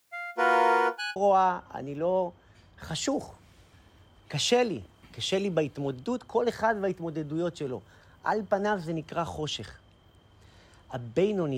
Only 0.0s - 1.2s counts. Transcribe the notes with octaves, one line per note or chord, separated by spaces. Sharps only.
F5
A#3 F4 F#4 A#4 B4
G#5 F#6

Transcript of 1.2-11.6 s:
רואה, אני לא... חשוך. קשה לי, קשה לי בהתמודדות, כל אחד וההתמודדויות שלו. על פניו זה נקרא חושך. הבינוני,